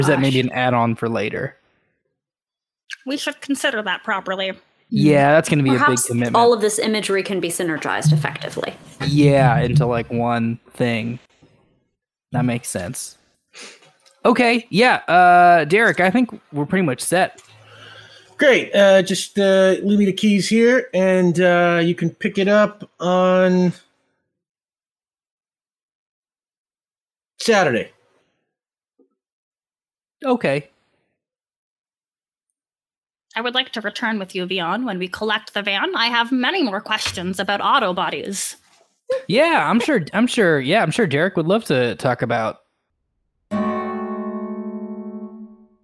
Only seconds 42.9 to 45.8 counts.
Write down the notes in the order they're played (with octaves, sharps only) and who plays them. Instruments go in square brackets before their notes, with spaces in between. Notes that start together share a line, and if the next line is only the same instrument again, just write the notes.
[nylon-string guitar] G#3 A3 F#4 C#5 G5